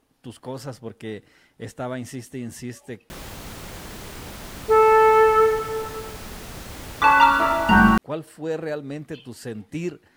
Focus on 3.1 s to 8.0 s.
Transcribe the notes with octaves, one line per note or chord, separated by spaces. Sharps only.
A4
C#4 B4 C#5 A5 D6
A#5 D6 F6
E4 D5 E6
F#1 G3 A3 D4 F#4 G5 A#5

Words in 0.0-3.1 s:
tus cosas porque estaba insiste insiste.